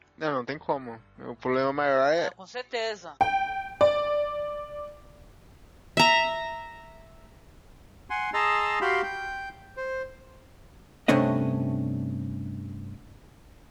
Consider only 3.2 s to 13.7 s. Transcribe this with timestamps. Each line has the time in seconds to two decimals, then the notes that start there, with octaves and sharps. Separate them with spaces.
3.21 G5
3.81 D5
5.97 E5 A#5
8.10 F#5 G#5 C6
8.34 G#4 D#5 A5 A#5 C6 E6
8.81 F#4 G4 F5 G5 B5 C6
9.03 G5
9.77 C5
11.08 G2 C3 A3 C#4 D4 D#5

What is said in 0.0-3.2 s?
Não, não tem como. O problema maior é, É, com certeza.